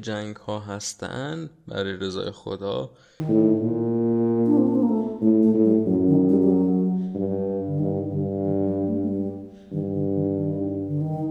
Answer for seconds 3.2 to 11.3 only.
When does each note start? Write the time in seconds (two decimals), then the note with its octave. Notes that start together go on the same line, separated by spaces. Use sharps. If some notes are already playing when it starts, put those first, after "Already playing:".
Already playing: D#3
3.29 A2
3.61 A#2
4.46 D4
4.57 C4
4.68 D4
4.75 C4
4.83 A#3
4.89 A3
5.21 A2 A3
5.43 A3
5.54 A2
5.65 G3
5.86 F#2 F#3
6.08 D#3
6.29 G3
6.42 G3
6.50 F#3
7.15 G2
7.67 D3
7.79 G2 D#3
8.11 G2 D3
8.43 D#3
8.66 F#3
8.87 A3
9.03 A3
9.08 G3
9.72 G2 D#3
9.94 D3
10.15 D#3
10.37 D#3
10.87 D3
11.01 D#3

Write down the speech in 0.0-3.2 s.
جنگ ها هستن برای رضای خدا